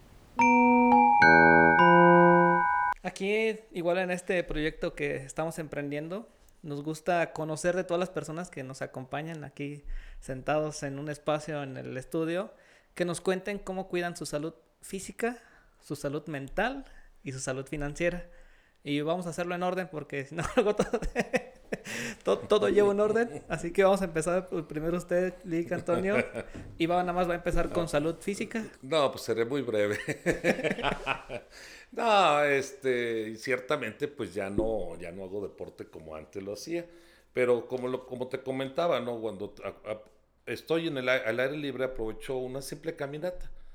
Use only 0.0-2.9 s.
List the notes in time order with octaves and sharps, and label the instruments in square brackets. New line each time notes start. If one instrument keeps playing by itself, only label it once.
[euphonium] B3 [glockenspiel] A#5 D7
[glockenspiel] G#5
[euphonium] E2 [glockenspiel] F#6 G6 C#7
[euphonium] F3 [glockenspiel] B5